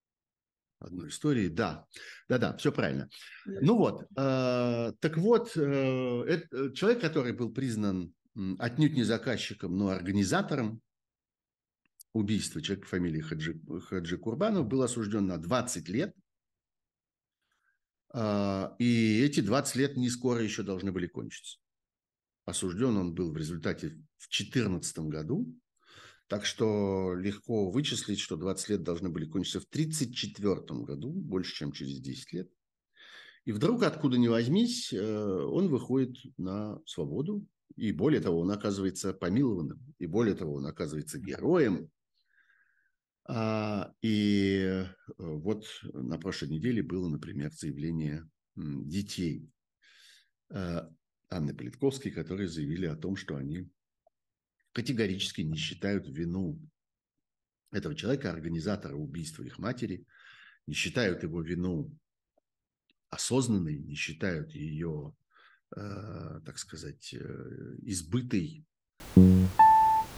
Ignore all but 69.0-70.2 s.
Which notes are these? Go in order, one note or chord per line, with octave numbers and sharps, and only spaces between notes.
F#2
A5